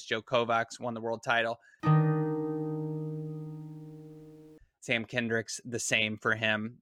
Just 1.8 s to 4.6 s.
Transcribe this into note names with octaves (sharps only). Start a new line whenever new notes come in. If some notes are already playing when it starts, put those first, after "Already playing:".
D#3 D4 D#4